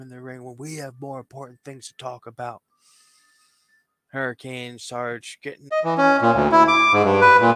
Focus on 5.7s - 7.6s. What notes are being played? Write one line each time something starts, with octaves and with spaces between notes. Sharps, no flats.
D#5
E3
C#4
A#2
D2
E4
D6
G#2
G2
B4
A#2